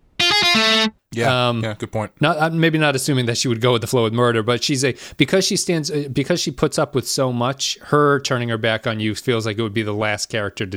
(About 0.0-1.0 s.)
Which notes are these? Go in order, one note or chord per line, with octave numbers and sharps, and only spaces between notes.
F4
G#4
F4
A3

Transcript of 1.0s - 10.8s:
Yeah, Um, yeah, good point. not maybe not assuming that she would go with the flow with murder, but she's a because she stands uh, because she puts up with so much. Her turning her back on you feels like it would be the last character to